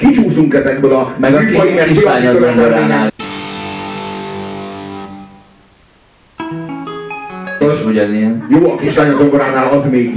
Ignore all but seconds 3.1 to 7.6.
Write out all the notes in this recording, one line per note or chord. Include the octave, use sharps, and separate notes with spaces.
G2 A4
E4
E3
C#4
G#4
G#5
F#3
C#5